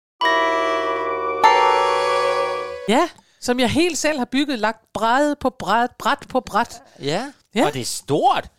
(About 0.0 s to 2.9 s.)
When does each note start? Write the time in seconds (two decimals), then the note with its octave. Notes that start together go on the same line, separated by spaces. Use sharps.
0.21 D#2 E4 F#4 B5 D6 A#6
1.44 A4 B4 C#5 G5 A#5 C7